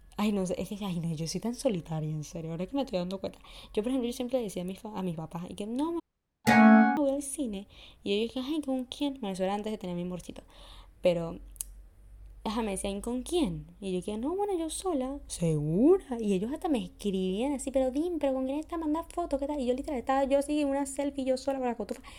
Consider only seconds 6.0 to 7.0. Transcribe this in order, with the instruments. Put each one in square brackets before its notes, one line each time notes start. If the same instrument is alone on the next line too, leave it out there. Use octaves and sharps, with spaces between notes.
[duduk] A3 [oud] A#3 C#4 [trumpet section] F#5 G#5